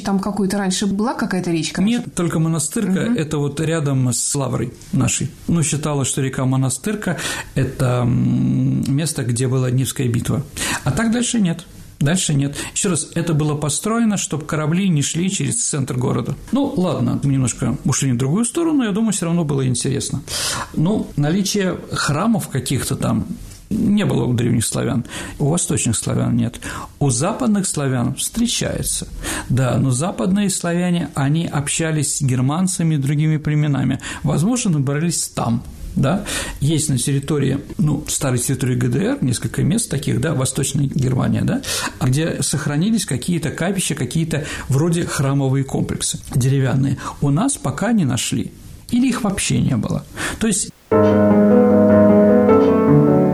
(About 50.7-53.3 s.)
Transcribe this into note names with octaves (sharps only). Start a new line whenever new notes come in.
G#2 A4
G#2
G#3
B3
G#2
G#2
G#3
B3
F#2 A4
A3
D3
F#3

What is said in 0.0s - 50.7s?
там какой-то раньше была какая-то речка? Нет, только Монастырка, угу. это вот рядом с Лаврой нашей. Ну, считалось, что река Монастырка– это место, где была Нивская битва. А так дальше нет. Дальше нет. Еще раз, это было построено, чтобы корабли не шли через центр города. Ну, ладно, мы немножко ушли в другую сторону, я думаю, все равно было интересно. Ну, наличие храмов каких-то там не было у древних славян, у восточных славян нет. У западных славян встречается, да, но западные славяне, они общались с германцами и другими племенами, возможно, набрались там, да, есть на территории, ну, старой территории ГДР несколько мест таких, да, Восточная Германия, да, где сохранились какие-то капища, какие-то вроде храмовые комплексы деревянные. У нас пока не нашли, или их вообще не было. То есть